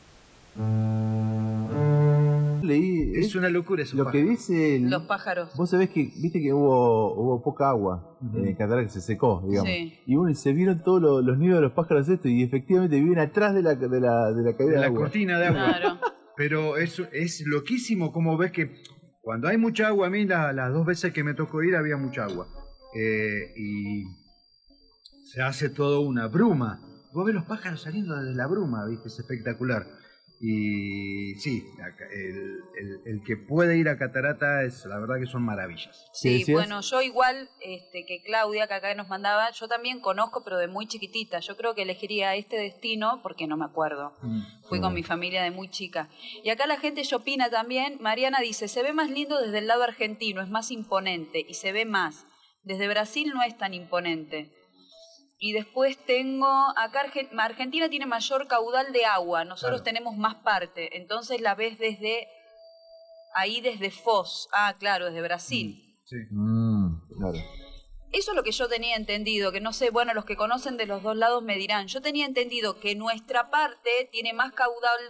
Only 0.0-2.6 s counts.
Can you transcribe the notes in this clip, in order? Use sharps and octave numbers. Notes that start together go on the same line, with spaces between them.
A2
D3